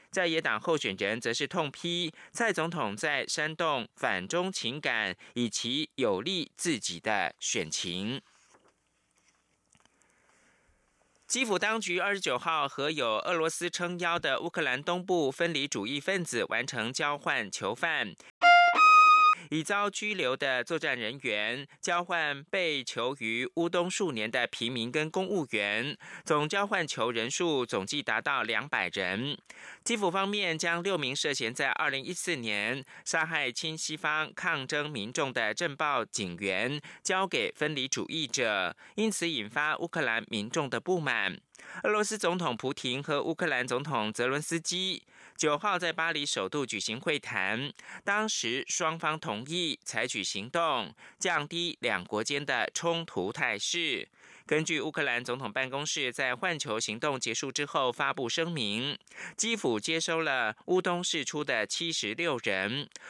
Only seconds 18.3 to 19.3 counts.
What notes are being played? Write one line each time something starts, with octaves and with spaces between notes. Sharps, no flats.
F5
D#6